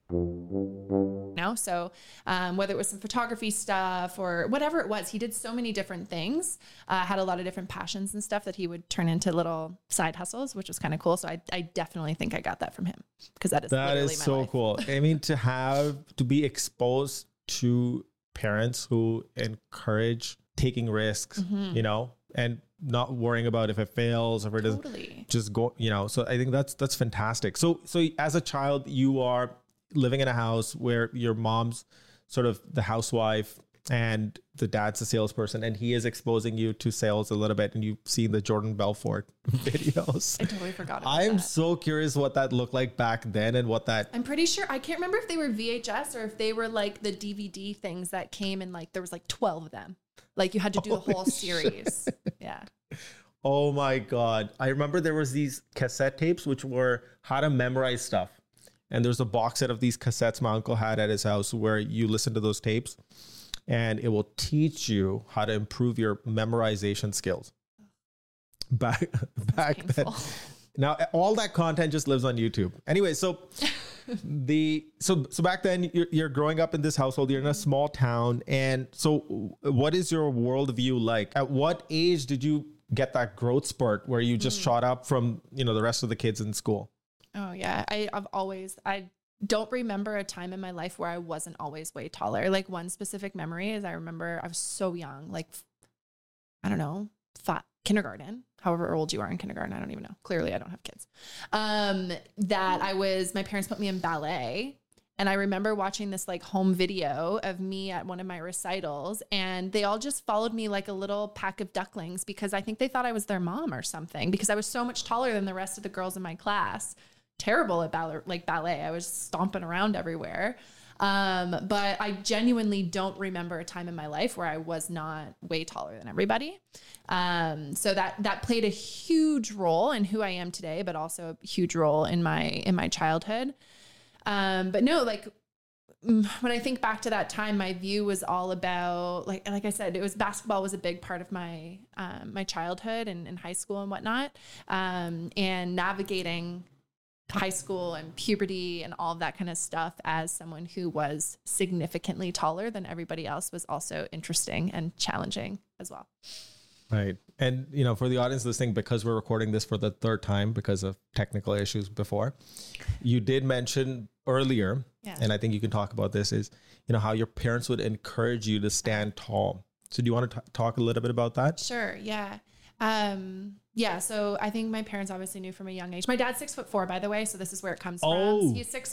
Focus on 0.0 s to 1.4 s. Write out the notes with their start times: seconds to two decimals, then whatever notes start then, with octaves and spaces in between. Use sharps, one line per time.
0.11 F2
0.50 G2
0.90 G2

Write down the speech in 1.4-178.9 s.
know? So um, whether it was some photography stuff or whatever it was, he did so many different things, uh, had a lot of different passions and stuff that he would turn into little side hustles, which was kind of cool. So I, I definitely think I got that from him because that is That is my so life. cool. I mean, to have to be exposed to parents who encourage taking risks, Mm-hmm. you know, and not worrying about if it fails or if it doesn't. Totally. Just go, you know. So I think that's that's fantastic. So so as a child, you are living in a house where your mom's sort of the housewife and the dad's a salesperson, and he is exposing you to sales a little bit, and you've seen the Jordan Belfort videos. I totally forgot about I'm that. so curious what that looked like back then and what that I'm pretty sure I can't remember if they were VHS or if they were like the DVD things that came in like there was like 12 of them. Like you had to do the whole series. Yeah. Oh my god. I remember there was these cassette tapes which were how to memorize stuff. And there's a box set of these cassettes my uncle had at his house where you listen to those tapes and it will teach you how to improve your memorization skills. Back back then. Now all that content just lives on YouTube. Anyway, so the so so back then you're, you're growing up in this household. You're in a small town, and so what is your worldview like? At what age did you get that growth spurt where you just hmm. shot up from you know the rest of the kids in school? Oh yeah. I, I've always I don't remember a time in my life where I wasn't always way taller. Like one specific memory is I remember I was so young, like I don't know, fi kindergarten, however old you are in kindergarten. I don't even know. Clearly I don't have kids. Um, that I was my parents put me in ballet. And I remember watching this like home video of me at one of my recitals, and they all just followed me like a little pack of ducklings because I think they thought I was their mom or something because I was so much taller than the rest of the girls in my class. Terrible at ballet, like ballet. I was stomping around everywhere. Um, but I genuinely don't remember a time in my life where I was not way taller than everybody. Um, so that that played a huge role in who I am today, but also a huge role in my in my childhood. Um, but no, like mm, when I think back to that time, my view was all about like like I said, it was basketball was a big part of my um, my childhood and in high school and whatnot, um, and navigating high school and puberty and all of that kind of stuff as someone who was significantly taller than everybody else was also interesting and challenging as well. Right. And, you know, for the audience listening, because we're recording this for the third time because of technical issues before, you did mention earlier, Yeah. and I think you can talk about this, is, you know, how your parents would encourage you to stand tall. So do you want to t- talk a little bit about that? Sure. Yeah. Um, yeah. So I think my parents obviously knew from a young age. My dad's six foot four, by the way. So this is where it comes Oh. from. He's six